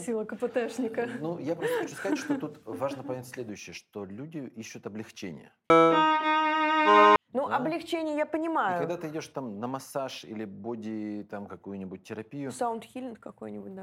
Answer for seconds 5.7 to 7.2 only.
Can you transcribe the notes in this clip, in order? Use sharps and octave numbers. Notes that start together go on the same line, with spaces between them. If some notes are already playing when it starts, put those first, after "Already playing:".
Already playing: E3
D#4
D#4
G#3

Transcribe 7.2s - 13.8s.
Ну, Да. облегчение я И понимаю. когда ты идешь там на массаж или боди, там какую-нибудь терапию, Саундхилинг какой-нибудь, да.